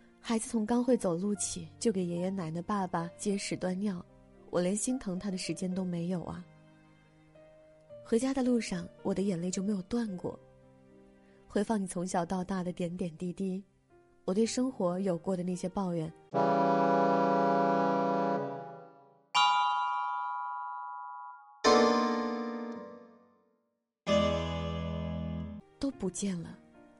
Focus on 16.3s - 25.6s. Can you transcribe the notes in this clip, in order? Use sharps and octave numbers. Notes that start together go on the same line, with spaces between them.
C#3 E3 G3
G#5 B5 C#6 D#6 F6
A#3 B3 D4 D#4 F4 A4
E2 G#3 D5